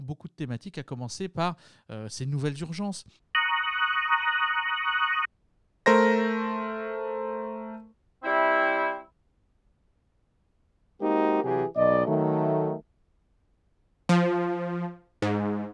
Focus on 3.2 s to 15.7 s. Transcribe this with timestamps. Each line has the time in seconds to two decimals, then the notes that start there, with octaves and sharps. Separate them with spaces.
3.35 A#5 C#6 D#6 F#6
5.86 A3 A#4 C5 A#6
8.24 G3 C4 E4
11.02 G#3 A#3 C4 D#4 F#4 G4
11.44 C3 E3 F#3 G4 G#4
11.76 B1 D5 D#5
12.07 D#3 F#3 A3
14.09 F3
15.22 G#2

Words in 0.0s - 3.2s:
beaucoup de thématiques, à commencer par euh, ces nouvelles urgences,